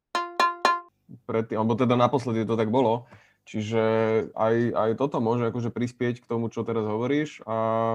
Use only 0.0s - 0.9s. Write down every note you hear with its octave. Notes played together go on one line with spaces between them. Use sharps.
F4
F4
F4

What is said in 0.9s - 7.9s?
predtým, alebo teda naposledy to tak bolo. Čiže aj, aj toto môže akože prispieť k tomu, čo teraz hovoríš a